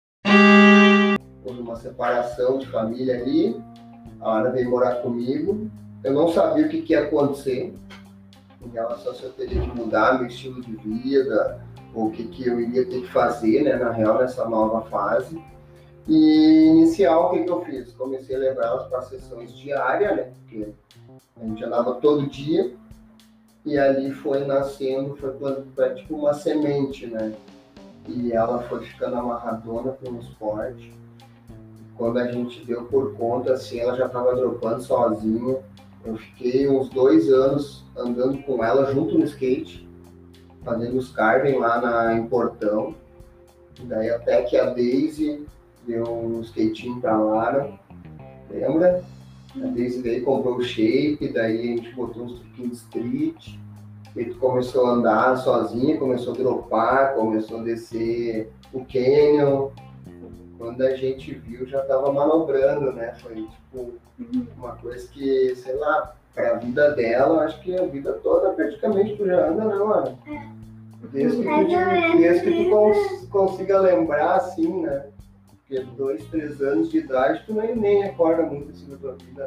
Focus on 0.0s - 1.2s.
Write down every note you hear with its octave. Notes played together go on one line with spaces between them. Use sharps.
G#3 G4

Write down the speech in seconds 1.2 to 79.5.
houve uma separação de família ali, a Lara veio morar comigo. Eu não sabia o que, que ia acontecer em relação se eu teria que mudar meu estilo de vida, ou o que, que eu iria ter que fazer, né, na real, nessa nova fase. E inicial, o que, que eu fiz? Comecei a levar elas para sessões diárias, né, porque a gente andava todo dia, E ali foi nascendo, foi, foi tipo uma semente, né? E ela foi ficando amarradona com o esporte. Quando a gente deu por conta, assim, ela já estava dropando sozinha. Eu fiquei uns dois anos andando com ela junto no skate, fazendo os carving lá na, em Portão. Daí até que a Daisy deu um skatinho pra Lara, lembra? A Daisy veio comprou o shape, daí a gente botou uns truquinhos street, e tu começou a andar sozinha, começou a dropar, começou a descer o canyon. Quando a gente viu, já tava manobrando, né? Foi tipo uma coisa que, sei lá, pra vida dela, acho que a vida toda praticamente tu já anda, né, mano? Desde que tu, desde que tu cons, consiga lembrar, assim, né? Porque dois, três anos de idade, tu nem, nem acorda muito assim da tua vida,